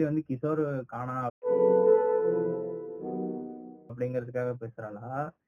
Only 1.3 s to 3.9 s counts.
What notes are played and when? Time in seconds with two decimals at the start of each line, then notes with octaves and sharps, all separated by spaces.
1.44 F2 C#3 F#3 A#3 A4 B4
1.82 A4 B4
2.21 E2 C3 F3
2.98 D#2 D#3 F#3 B3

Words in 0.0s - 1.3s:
வந்து கிஷோர் காணா